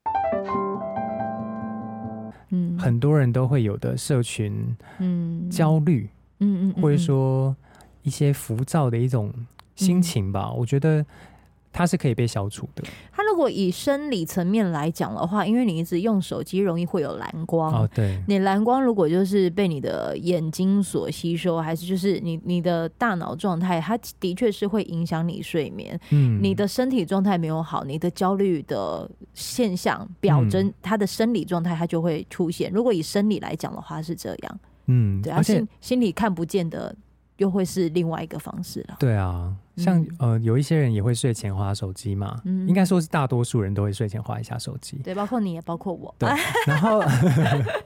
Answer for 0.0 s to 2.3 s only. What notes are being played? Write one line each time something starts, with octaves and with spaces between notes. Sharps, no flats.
A5
G5
E5
G3 D5
C6
G3
G3
E5
A2 G5
E5
A2 G5
A2
A2
A2
A2